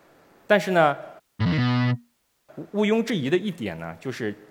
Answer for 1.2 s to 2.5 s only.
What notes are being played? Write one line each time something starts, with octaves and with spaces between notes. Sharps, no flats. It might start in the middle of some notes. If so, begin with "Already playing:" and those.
A2
F2
D#3
B2